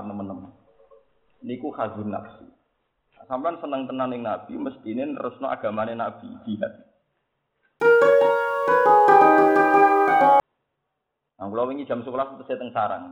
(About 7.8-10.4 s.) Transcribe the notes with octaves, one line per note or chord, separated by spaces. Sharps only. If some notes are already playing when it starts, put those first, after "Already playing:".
A#4
C#5
A#5
B4
G#4
G4
D#4
G4
G4
G4
F#5
C#4